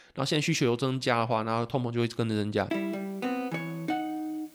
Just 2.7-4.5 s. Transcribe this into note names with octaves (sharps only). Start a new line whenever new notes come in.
G3 E4
G3
B3 C4
E3 C#5
D#4 F#5